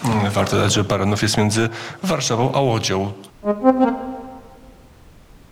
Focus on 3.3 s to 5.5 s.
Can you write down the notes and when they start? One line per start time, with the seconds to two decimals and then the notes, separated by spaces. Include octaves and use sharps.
3.45 G#3
3.64 C4
3.79 C4
3.83 A#3